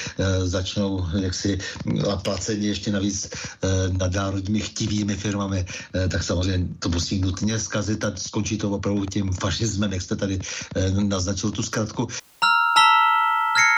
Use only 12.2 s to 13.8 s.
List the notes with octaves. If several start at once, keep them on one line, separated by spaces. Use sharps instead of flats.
A#5 E6 F6
A5 A#5 E6 B6 E7 G7
F6 G#6 A#6 C7 C#7